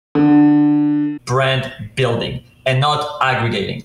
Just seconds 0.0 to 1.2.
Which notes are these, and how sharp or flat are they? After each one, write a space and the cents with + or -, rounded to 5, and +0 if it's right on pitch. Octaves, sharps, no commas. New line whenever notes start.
D3 +10